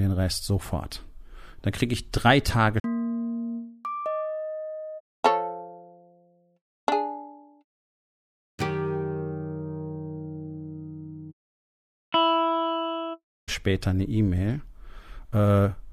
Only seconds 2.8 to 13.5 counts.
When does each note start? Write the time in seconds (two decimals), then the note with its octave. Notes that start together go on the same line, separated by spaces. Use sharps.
2.84 A#3
3.85 D6
4.06 D#5
5.24 F3 A4 C#5
6.88 D4 G#4
8.59 F#2 D#3 G4
12.14 E4